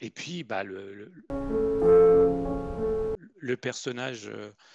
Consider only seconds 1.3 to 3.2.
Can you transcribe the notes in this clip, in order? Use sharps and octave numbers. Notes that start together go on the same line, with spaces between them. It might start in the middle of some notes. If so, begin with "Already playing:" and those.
Already playing: C#3 C#4
A3
F3 A4
C#3
C#4
A3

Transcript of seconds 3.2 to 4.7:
le, personnage euh,